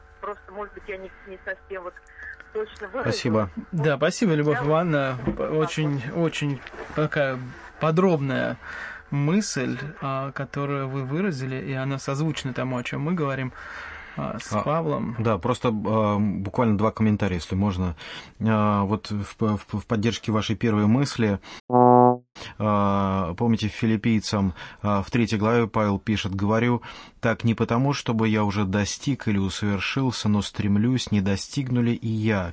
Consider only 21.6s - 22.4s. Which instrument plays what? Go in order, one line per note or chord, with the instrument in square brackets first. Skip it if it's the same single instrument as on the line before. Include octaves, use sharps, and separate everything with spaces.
[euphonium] B2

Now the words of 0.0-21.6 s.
просто, может быть, я не, не совсем вот точно. Спасибо. Да, спасибо, Любовь я... Ивановна. Очень, очень такая подробная мысль, а, которую вы выразили, и она созвучна тому, о чем мы говорим. А, с а, Павлом. Да, просто а, буквально два комментария, если можно. Вот в, в, в поддержке вашей первой мысли,